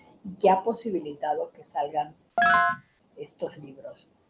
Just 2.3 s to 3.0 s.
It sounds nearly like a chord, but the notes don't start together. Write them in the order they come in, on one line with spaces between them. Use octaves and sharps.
F5 G#6 E6 F#6 C6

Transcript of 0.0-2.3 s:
y que ha posibilitado que salgan